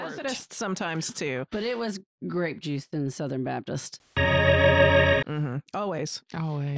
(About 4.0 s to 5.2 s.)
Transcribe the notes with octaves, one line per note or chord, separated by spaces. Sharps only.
F2 C#3 C#5 D#5 A#5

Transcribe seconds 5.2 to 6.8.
hmm Always. Always.